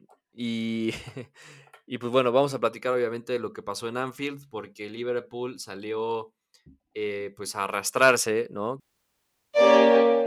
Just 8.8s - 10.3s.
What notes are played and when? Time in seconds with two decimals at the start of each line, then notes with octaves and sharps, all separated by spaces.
9.55 A#3 C#4 G4 D5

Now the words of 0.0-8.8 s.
y, y pues bueno, vamos a platicar obviamente de lo que pasó en Anfield, porque Liverpool salió eh, pues a arrastrarse, ¿no?